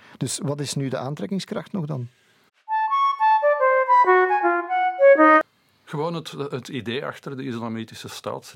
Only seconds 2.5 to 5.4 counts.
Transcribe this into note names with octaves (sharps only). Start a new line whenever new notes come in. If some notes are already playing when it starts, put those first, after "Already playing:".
A5
C#6
A5
D5
C5
B5
F#4
G#5
F4
F#5
C#5
D#4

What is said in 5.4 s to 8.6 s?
Gewoon het, het idee achter de islamitische staat.